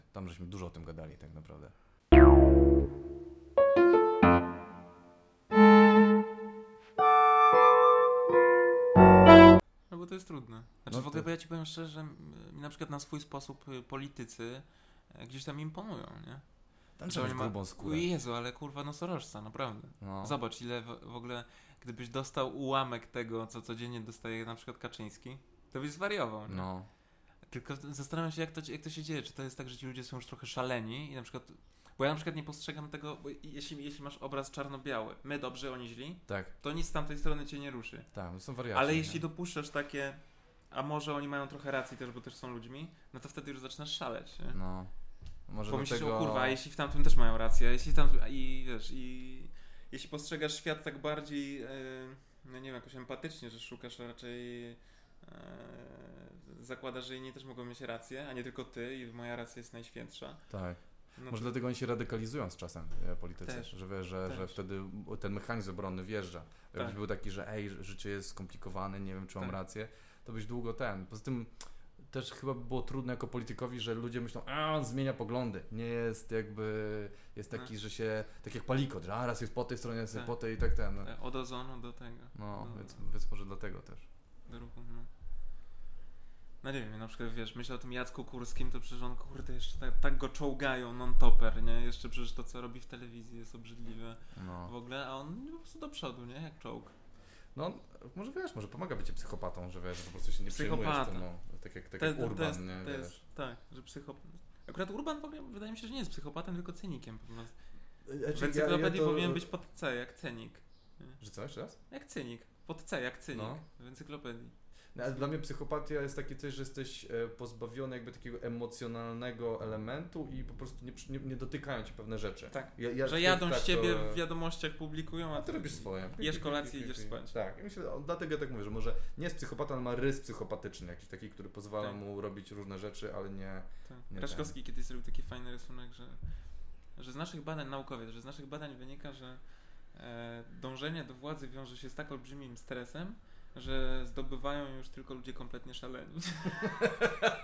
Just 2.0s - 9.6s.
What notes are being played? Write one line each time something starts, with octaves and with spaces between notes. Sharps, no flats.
C#2 E4 F4
C#5
F4
A4
F2
G#3 A4
A4 F#5 D6
B4 C6
F4 A#4 B4
F#1 C#4 F#4 A#4 A5
E4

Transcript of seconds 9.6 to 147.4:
No bo to jest trudne. Znaczy No w ogóle, to- bo ja ci powiem szczerze, mi na przykład na swój sposób y, politycy gdzieś tam imponują, nie? Tam trzeba ma- grubą skórę. Jezu, ale kurwa nosorożca, naprawdę. No. Zobacz, ile w, w ogóle, gdybyś dostał ułamek tego, co codziennie dostaje na przykład Kaczyński, to byś zwariował. nie? No. Tylko zastanawiam się, jak to, jak to się dzieje. Czy to jest tak, że ci ludzie są już trochę szaleni i na przykład. Bo ja na przykład nie postrzegam tego, bo jeśli, jeśli masz obraz czarno-biały, my dobrzy, oni źli, Tak, to nic z tamtej strony cię nie ruszy. tak, są wariaci. Ale nie? jeśli dopuszczasz takie, a może oni mają trochę racji też, bo też są ludźmi, no to wtedy już zaczynasz szaleć. Nie? No. Może Pomyślisz, dlatego... o kurwa, jeśli w tamtym też mają rację, jeśli w tamtym, i wiesz, i jeśli postrzegasz świat tak bardziej, e, no nie wiem, jakoś empatycznie, że szukasz raczej, e, zakładasz, że inni też mogą mieć rację, a nie tylko ty i moja racja jest najświętsza. Tak. No Może to- dlatego oni się radykalizują z czasem, e, politycy. Też. Że wiesz, że, Też. że wtedy ten mechanizm obronny wjeżdża. Jakbyś Tak. był taki, że ej, ży- życie jest skomplikowane, nie wiem, czy mam Tak. rację, to byś długo ten. Poza tym też chyba by było trudno jako politykowi, że ludzie myślą, a on zmienia poglądy. Nie jest jakby, jest taki, No. że się, tak jak palikot, że a raz jest po tej stronie, raz jest Tak. po tej i tak ten. No, Od ozonu do tego. no do, więc, więc może dlatego też. do ruchu, no. No nie wiem, na przykład wiesz, myślę o tym Jacku Kurskim, to przecież on kurde jeszcze tak, tak go czołgają non-topper, nie? Jeszcze przecież to co robi w telewizji jest obrzydliwe w No. ogóle, a on po prostu do przodu, nie? Jak czołg. No, może wiesz, może pomaga bycie psychopatą, że wiesz, że po prostu się nie przejmujesz Psychopata. tym, no, tak jak, tak To- jak to- to Urban, jest- nie, to wiesz. jest, Tak, że psychop... Akurat Urban w ogóle wydaje mi się, że nie jest psychopatem, tylko cynikiem po prostu. Znaczy, W ja- encyklopedii ja to- powinien być pod C, jak cenik. Że co, jeszcze raz? Jak cynik. Pod C, jak cynik. No. W encyklopedii. No, ale dla mnie psychopatia jest takie coś, że jesteś e, pozbawiony jakby takiego emocjonalnego elementu i po prostu nie, nie, nie dotykają cię pewne rzeczy. Tak. Ja, ja że jadą tak z ciebie to- w wiadomościach, publikują, A ty robisz swoje. Jesz kolację i idziesz spać. Tak, i myślę, dlatego ja tak mówię, że może nie jest psychopata, ale ma rys psychopatyczny, jakiś taki, który pozwala Tak. mu robić różne rzeczy, ale nie... Tak. Nie Raszkowski kiedyś zrobił taki fajny rysunek, że, że z naszych badań, naukowiec, że z naszych badań wynika, że e, dążenie do władzy wiąże się z tak olbrzymim stresem, że zdobywają już tylko ludzie kompletnie szaleni.